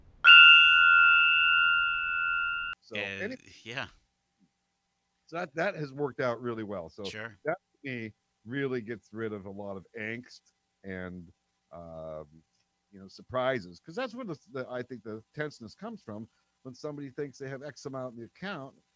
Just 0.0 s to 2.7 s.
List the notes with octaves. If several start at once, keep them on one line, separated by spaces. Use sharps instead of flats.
F6 F#6 E7 F7